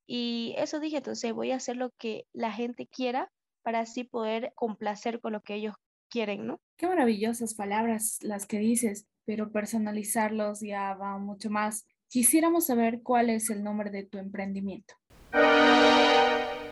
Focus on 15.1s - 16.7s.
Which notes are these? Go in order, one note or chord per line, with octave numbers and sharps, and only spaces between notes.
B3 D4 A#4 D#5 F#5 G5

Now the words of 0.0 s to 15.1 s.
Y eso dije, entonces voy a hacer lo que la gente quiera para así poder complacer con lo que ellos quieren, ¿no? Qué maravillosas palabras las que dices, pero personalizarlos ya va mucho más. Quisiéramos saber cuál es el nombre de tu emprendimiento.